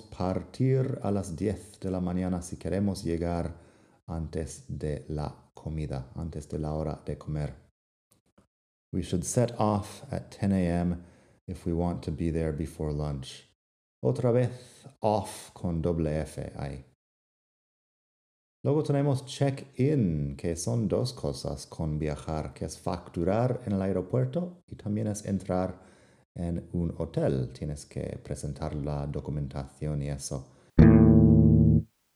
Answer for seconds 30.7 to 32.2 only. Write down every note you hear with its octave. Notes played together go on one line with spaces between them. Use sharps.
D#2 A2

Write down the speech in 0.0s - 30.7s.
partir a las 10 de la mañana si queremos llegar antes de la comida, antes de la hora de comer. We should set off at 10 a.m. if we want to be there before lunch. Otra vez off con doble F ahí. Luego tenemos check-in, que son dos cosas con viajar, que es facturar en el aeropuerto y también es entrar en un hotel. Tienes que presentar la documentación y eso